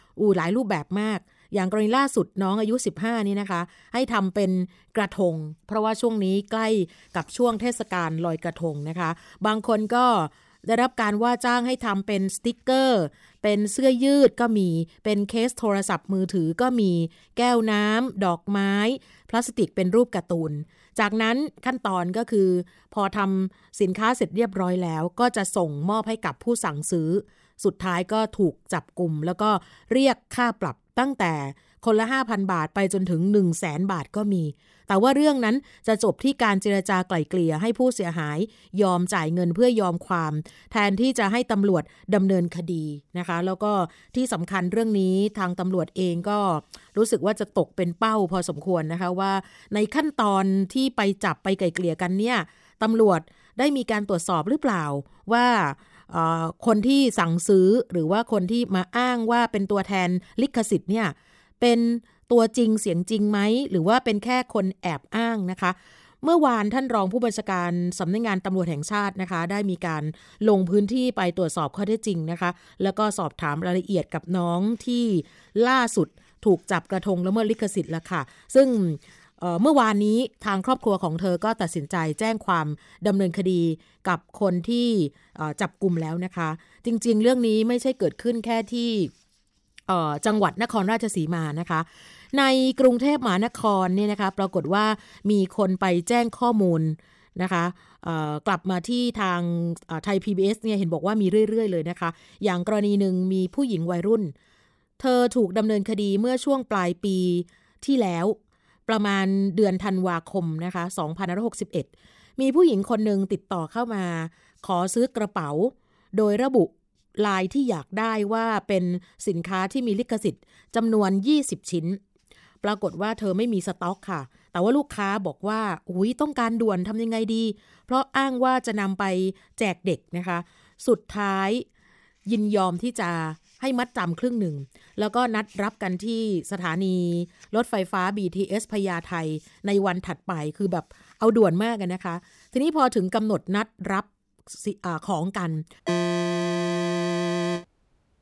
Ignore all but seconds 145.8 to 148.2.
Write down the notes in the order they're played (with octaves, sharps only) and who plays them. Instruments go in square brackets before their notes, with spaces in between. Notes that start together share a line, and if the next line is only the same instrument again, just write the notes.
[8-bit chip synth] F3 F4 E5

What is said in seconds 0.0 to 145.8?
อูหลายรูปแบบมาก อย่างกรณีล่าสุดน้องอายุ 15 นี่นะคะ ให้ทำเป็นกระทงเพราะว่าช่วงนี้ใกล้กับช่วงเทศกาลลอยกระทงนะคะบางคนก็ได้รับการว่าจ้างให้ทำเป็นสติกเกอร์เป็นเสื้อยืดก็มีเป็นเคสโทรศัพท์มือถือก็มีแก้วน้ำ ดอกไม้พลาสติกเป็นรูปการ์ตูนจากนั้นขั้นตอนก็คือพอทำสินค้าเสร็จเรียบร้อยแล้ว ก็จะส่งมอบให้กับผู้สั่งซื้อสุดท้ายก็ถูกจับกลุ่ม แล้วก็เรียกค่าปรับตั้งแต่ คนละ 5,000 บาทไปจนถึง 1 0 0 0 0แสนบาทก็มี แต่ว่าเรื่องนั้นจะจบที่การเจรจาไกล่เกลี่ยให้ผู้เสียหายยอมจ่ายเงินเพื่อยอมความแทนที่จะให้ตำรวจดำเนินคดีนะคะ แล้วก็ที่สำคัญเรื่องนี้ทางตำรวจเองก็รู้สึกว่าจะตกเป็นเป้าพอสมควรนะคะว่าในขั้นตอนที่ไปจับไปไกล่เกลี่ยกันเนี่ยตำรวจได้มีการตรวจสอบหรือเปล่าว่าคนที่สั่งซื้อหรือว่าคนที่มาอ้างว่าเป็นตัวแทนลิขสิทธิ์เนี่ยเป็นตัวจริงเสียงจริงไหมหรือว่าเป็นแค่คนแอบอ้างนะคะเมื่อวานท่านรองผู้บัญชาการสำนักงงานตำรวจแห่งชาตินะคะ ได้มีการลงพื้นที่ไปตรวจสอบข้อเท็จจริงนะคะแล้วก็สอบถามรายละเอียดกับน้องที่ล่าสุดถูกจับกระทงละเมิดลิขสิทธิ์แล้วค่ะซึ่งเมื่อวานนี้ทางครอบครัวของเธอก็ตัดสินใจแจ้งความดำเนินคดีกับคนที่จับกลุ่มแล้วนะคะจริงๆ เรื่องนี้ไม่ใช่เกิดขึ้นแค่ที่จังหวัดนครราชสีมานะคะในกรุงเทพมหานครเนี่ยนะคะ ปรากฏว่ามีคนไปแจ้งข้อมูลนะคะกลับมาที่ทาง ไทย PBS เนี่ยเห็นบอกว่ามีเรื่อย ๆ เลยนะคะ อย่างกรณีหนึ่งมีผู้หญิงวัยรุ่นเธอถูกดำเนินคดีเมื่อช่วงปลายปีที่แล้วประมาณเดือนธันวาคมนะคะ 2561 มีผู้หญิงคนหนึ่งติดต่อเข้ามา ขอซื้อกระเป๋าโดยระบุลายที่อยากได้ว่าเป็นสินค้าที่มีลิขสิทธิ์ จำนวน 20 ชิ้น ปรากฏว่าเธอไม่มีสต็อกค่ะแต่ว่าลูกค้าบอกว่า อุ้ยต้องการด่วนทำยังไงดีเพราะอ้างว่าจะนำไปแจกเด็กนะคะสุดท้ายยินยอมที่จะให้มัดจำครึ่งหนึ่งแล้วก็นัดรับกันที่สถานี รถไฟฟ้า BTS พญาไท ในวันถัดไปคือแบบเอาด่วนมากกันนะคะทีนี้พอถึงกำหนดนัดรับอของกัน